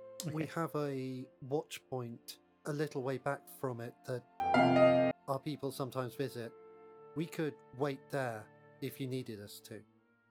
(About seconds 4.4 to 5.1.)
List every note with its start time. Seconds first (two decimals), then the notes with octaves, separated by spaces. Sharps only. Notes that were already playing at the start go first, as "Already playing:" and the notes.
Already playing: F2 G5
4.54 C3 F3 F5
4.76 D#5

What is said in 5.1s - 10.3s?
our people sometimes visit. We could wait there if you needed us to,